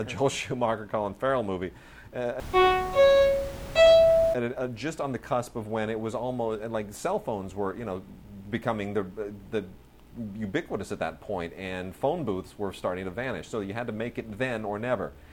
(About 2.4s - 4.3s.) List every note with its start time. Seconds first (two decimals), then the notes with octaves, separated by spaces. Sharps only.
2.54 F#4
2.94 C#5
3.76 E5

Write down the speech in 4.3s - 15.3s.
uh, just on the cusp of when it was almost like cell phones were you know becoming the the ubiquitous at that point, and phone booths were starting to vanish. So you had to make it then or never.